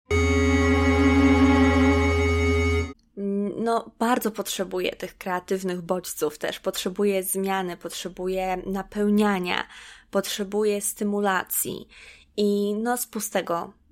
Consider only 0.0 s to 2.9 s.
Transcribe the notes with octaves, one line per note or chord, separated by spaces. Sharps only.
E2 C4 C#4 G#4 C#7